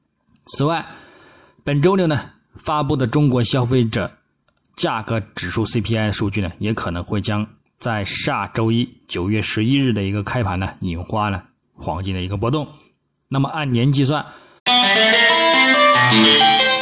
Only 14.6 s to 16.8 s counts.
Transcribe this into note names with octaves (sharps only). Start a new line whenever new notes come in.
B3
G3
A3
A#3
E4
C4
D5
B2
A2
D3
G5
C5